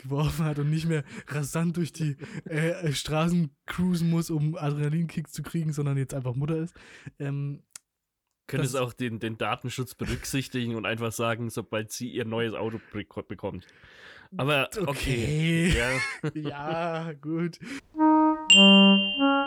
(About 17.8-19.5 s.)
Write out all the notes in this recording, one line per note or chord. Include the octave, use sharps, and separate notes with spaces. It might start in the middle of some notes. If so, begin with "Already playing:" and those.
D#4
G3 F7 G7
C#4